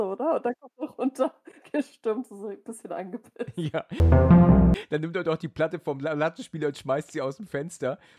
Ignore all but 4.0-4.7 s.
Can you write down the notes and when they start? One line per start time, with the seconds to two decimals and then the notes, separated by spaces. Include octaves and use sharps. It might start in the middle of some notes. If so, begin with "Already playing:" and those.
Already playing: E2
4.12 C3
4.31 F3
4.49 C2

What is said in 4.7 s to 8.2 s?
dann nimmt er doch die Platte vom Lattenspieler und schmeißt sie aus dem Fenster.